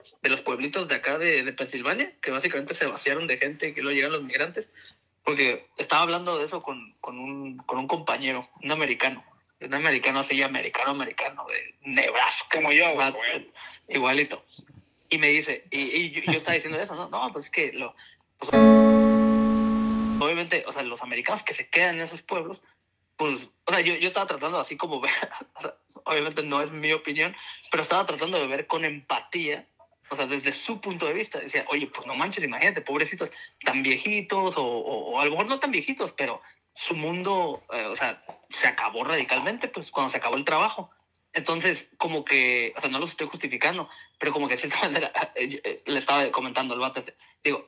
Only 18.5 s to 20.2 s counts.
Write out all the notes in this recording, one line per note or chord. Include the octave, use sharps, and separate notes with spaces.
A3 C#4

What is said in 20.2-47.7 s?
obviamente, o sea, los americanos que se quedan en esos pueblos, pues, o sea, yo, yo estaba tratando así como ver, obviamente no es mi opinión, pero estaba tratando de ver con empatía, o sea, desde su punto de vista, decía, oye, pues no manches, imagínate, pobrecitos, tan viejitos, o, o, a lo mejor no tan viejitos, pero su mundo, eh, o sea, se acabó radicalmente, pues cuando se acabó el trabajo. Entonces, como que, o sea, no los estoy justificando, pero como que manera eh, le estaba comentando al vato, digo,